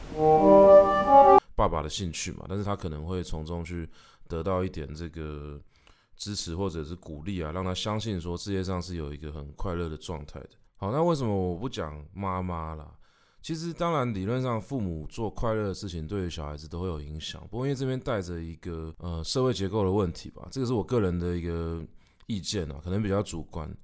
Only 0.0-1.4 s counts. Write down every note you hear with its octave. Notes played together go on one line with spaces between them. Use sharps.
D#3
G3
D5
D5
C#4
G4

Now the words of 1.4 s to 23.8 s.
爸爸的兴趣嘛，但是他可能会从中去得到一点这个。支持或者是鼓励啊，让他相信说世界上是有一个很快乐的状态的。好，那为什么我不讲妈妈啦？其实当然理论上父母做快乐的事情，对于小孩子都会有影响。不过因为这边带着一个呃社会结构的问题吧，这个是我个人的一个意见啊，可能比较主观。